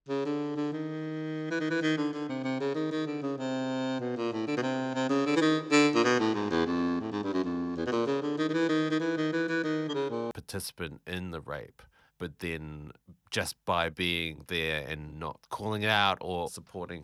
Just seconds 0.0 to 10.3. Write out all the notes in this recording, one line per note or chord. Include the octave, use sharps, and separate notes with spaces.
C#3
D3
D3
D#3
E3
D#3
E3
D#3
D3
D3
C3
C3
C#3
D#3
D#3
D3
C#3
C3
B2
A#2
A2
D3
B2
C3
C3
C#3
D3
E3
D#3
D3
A#2
B2
A2
G#2
E2
F2
A2
G#2
G2
F#2
F2
E2
B2
A#2
C#3
D3
D#3
D#3
E3
D#3
D#3
E3
D#3
E3
E3
D#3
D3
C#3
A#2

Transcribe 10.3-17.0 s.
participant in the rape. But then, just by being there and not calling it out or supporting